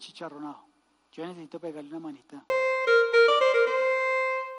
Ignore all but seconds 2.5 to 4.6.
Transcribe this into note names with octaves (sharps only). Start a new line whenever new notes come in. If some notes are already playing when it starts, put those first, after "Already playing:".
Already playing: C5
A#4
A#4
D5
C5
A#4
C5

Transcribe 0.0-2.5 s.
chicharronado. Yo necesito pegarle una manita,